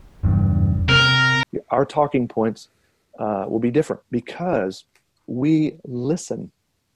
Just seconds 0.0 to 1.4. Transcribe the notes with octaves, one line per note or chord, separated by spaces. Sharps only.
F#1 E2 G2
C3 A#4